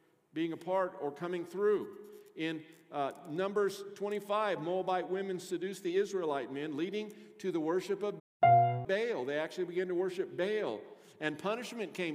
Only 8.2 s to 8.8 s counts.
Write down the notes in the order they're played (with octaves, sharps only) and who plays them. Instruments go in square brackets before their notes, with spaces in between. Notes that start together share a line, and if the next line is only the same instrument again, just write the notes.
[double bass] B2 [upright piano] F5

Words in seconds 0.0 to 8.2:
being a part or coming through. In uh, Numbers 25, Moabite women seduced the Israelite men, leading to the worship of